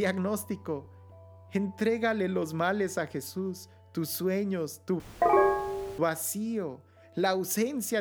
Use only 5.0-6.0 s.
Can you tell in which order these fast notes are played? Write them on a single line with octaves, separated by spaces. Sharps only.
F5 A4 G#5 G4 D5